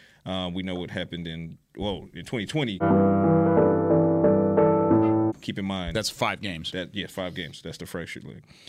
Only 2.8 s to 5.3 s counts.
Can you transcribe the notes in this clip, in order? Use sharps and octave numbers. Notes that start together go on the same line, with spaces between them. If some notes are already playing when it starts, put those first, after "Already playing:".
Already playing: G2 E3
G2
E3
B4
G2 A4 D5
E3 A4 D5
G2 A4 D5
E3 A4 D5
A2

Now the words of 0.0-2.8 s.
Um, we know what happened in well in 2020.